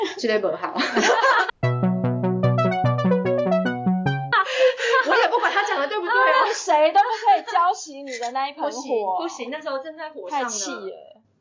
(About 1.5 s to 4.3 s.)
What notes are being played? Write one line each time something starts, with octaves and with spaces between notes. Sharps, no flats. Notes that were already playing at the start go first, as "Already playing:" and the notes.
B2 E5
F#3
B2
F#3
B2 D5
E5
F#3
F#5
B2 D5
D5
F#3
B4
B2 C#5
D5
F#3
E5
B2 F#5
F#3
C#3 G5